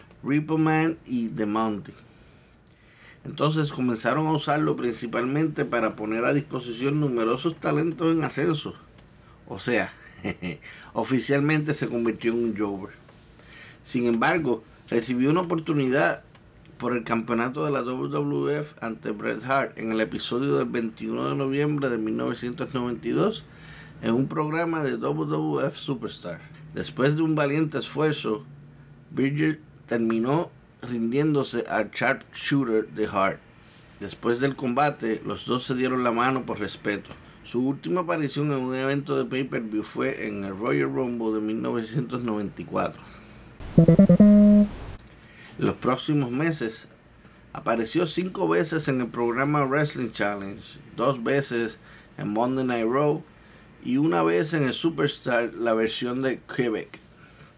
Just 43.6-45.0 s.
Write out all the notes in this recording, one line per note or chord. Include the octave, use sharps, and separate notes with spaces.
E3
E3
G3
F3
G#3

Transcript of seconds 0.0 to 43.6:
Repo Man y The Monty. Entonces comenzaron a usarlo principalmente para poner a disposición numerosos talentos en ascenso. O sea, oficialmente se convirtió en un Jover. Sin embargo, recibió una oportunidad por el campeonato de la WWF ante Bret Hart en el episodio del 21 de noviembre de 1992 en un programa de WWF Superstar. Después de un valiente esfuerzo, Bridger terminó rindiéndose al sharpshooter de Hart. Después del combate, los dos se dieron la mano por respeto. Su última aparición en un evento de pay-per-view fue en el Royal Rumble de 1994.